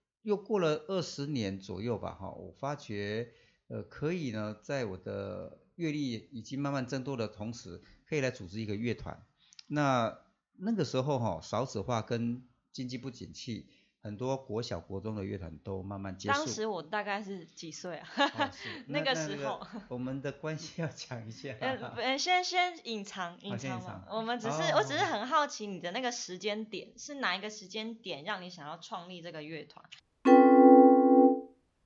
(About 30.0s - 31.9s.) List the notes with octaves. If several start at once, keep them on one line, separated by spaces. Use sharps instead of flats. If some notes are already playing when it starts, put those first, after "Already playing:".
C4 C#4 F4 A4 B4 G5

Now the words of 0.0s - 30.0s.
又过了二十年左右吧，哈，我发觉呃可以呢，在我的阅历已经慢慢增多的同时，可以来组织一个乐团。那那个时候哈、少子化跟经济不景气。很多国小、国中的乐团都慢慢结束。当时我大概是几岁啊？那个时候， 我们的关系要讲一下。呃， 呃先先隐藏隐藏嘛我们只是、哦我只是很好奇你的那个时间点是哪一个时间点让你想要创立这个乐团？